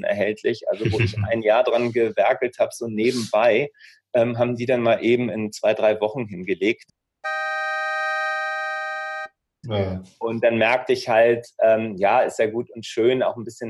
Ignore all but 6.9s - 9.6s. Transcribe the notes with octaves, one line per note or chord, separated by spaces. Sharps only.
D#5 G5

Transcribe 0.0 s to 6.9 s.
erhältlich. Also wo ich ein Jahr dran gewerkelt habe, so nebenbei, ähm, haben die dann mal eben in zwei, drei Wochen hingelegt.